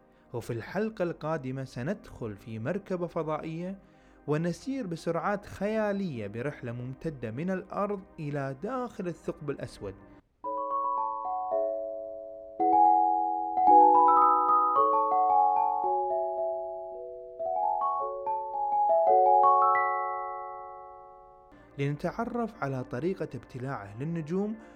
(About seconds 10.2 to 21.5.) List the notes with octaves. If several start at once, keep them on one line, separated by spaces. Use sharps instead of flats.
D#4 A4 C#5 B5
C#6
C#6
B5
A5
F#5
D#4 G#4 C#5 E5
E4 G#4 B4 F#5
G#5
F#5
F#5
D#4 F#4 B4 G#5
A5
B5
E6
D#6
E6
D#6
D#4 A4 C#5 C#6
A5
F#5
G#5
A5
F#4 C#5 G#5
E5
E5
F#4 B4
E5
F#5
G#5
A5
C#6
F#4 A4 C#5
A5
G#5
G#5
E5
F#4 A4 C#5 F#5
G#5
C#6
E6
B6